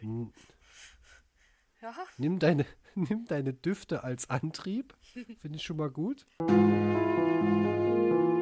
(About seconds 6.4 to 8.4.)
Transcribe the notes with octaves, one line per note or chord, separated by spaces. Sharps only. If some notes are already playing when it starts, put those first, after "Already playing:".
Already playing: E3
G#2 F4
G#3
E4
E3
G#2
G#3
A#3
E3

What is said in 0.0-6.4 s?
N- Ja, Nimm deine, nimm deine Düfte als Antrieb. Finde ich schon mal gut.